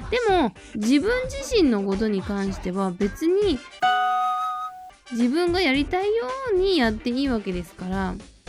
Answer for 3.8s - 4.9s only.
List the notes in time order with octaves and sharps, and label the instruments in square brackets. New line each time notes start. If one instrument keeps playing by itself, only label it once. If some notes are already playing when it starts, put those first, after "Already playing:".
[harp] F#5 [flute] D#6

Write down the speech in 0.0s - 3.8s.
も自分自身のことに関しては別に